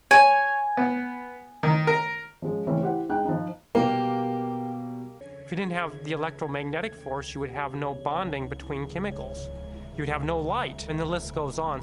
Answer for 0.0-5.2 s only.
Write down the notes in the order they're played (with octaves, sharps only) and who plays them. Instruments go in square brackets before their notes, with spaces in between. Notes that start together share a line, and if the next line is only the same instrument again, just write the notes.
[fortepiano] C#5 [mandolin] G#5
[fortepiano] B3
D#3
A#4
[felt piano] F3 G#3 C#4
C#3 E3 A3 C4 C#4
E4 G4 C5 F#5
G#3 D#4 G5 F#6
F3 D#4
[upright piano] B2 G3 [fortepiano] A#3 [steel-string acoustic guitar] G4